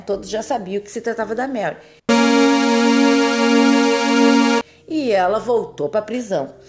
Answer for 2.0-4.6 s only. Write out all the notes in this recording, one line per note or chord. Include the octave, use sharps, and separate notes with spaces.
A#3 C#4 A#4